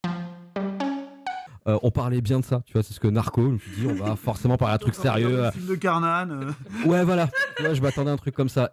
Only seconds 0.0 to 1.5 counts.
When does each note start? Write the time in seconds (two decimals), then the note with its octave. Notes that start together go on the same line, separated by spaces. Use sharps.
0.04 F3
0.56 G3
0.80 C#4
1.27 F#5